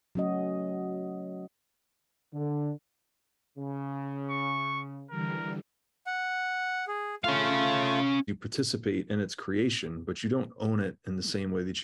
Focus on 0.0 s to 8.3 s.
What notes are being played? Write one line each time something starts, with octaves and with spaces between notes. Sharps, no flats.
F#3 A3 C#4 F#4 D#5
D3
C#3
C#6
D3 E3 G3 A#4
F#5
G#4
A3 C#4 F4 F5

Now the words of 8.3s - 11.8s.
You participate in its creation, but you don't own it in the same way that